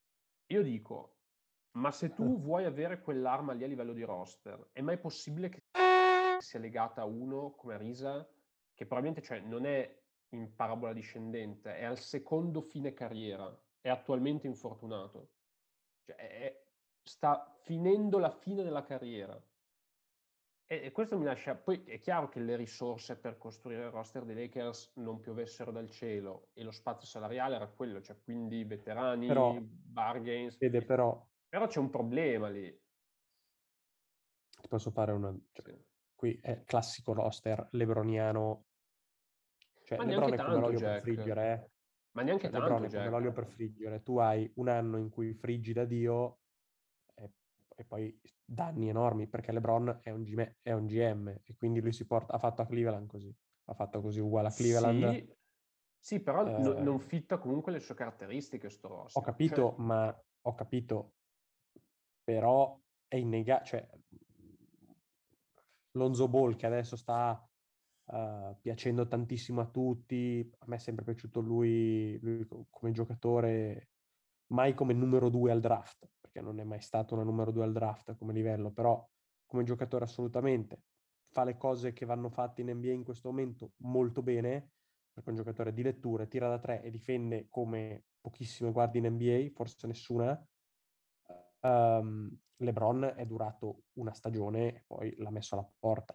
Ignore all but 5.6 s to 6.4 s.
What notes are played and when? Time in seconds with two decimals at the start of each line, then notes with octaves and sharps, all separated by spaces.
5.77 F#4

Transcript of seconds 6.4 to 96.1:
sia legata a uno come Arisa, che probabilmente cioè, non è in parabola discendente, è al secondo fine carriera, è attualmente infortunato. Cioè, è, sta finendo la fine della carriera. E, e, questo mi lascia... Poi è chiaro che le risorse per costruire il roster dei Lakers non piovessero dal cielo e lo spazio salariale era quello, cioè quindi veterani, però, bargains. Vede, però... però c'è un problema lì. Ti posso fare una... Cioè, sì. Qui è classico roster lebroniano cioè, Ma Lebron è come l'olio Jack. per friggere. Eh. Ma neanche cioè, tanto, Lebron è come l'olio per friggere. Tu hai un anno in cui friggi da Dio e, e poi danni enormi, perché Lebron è un, GM, è un GM e quindi lui si porta, ha fatto a Cleveland così. Ha fatto così uguale a Cleveland. Sì, sì però eh, no, non fitta comunque le sue caratteristiche sto roster. Ho capito, cioè... ma ho capito. Però è innegabile, cioè Lonzo Ball che adesso sta uh, piacendo tantissimo a tutti. A me è sempre piaciuto lui, lui come giocatore, mai come numero due al draft, perché non è mai stato una numero due al draft come livello, però come giocatore assolutamente. Fa le cose che vanno fatte in NBA in questo momento molto bene, perché è un giocatore di lettura, tira da tre e difende come pochissime guardie in NBA, forse nessuna. Um, LeBron è durato una stagione e poi l'ha messo alla porta.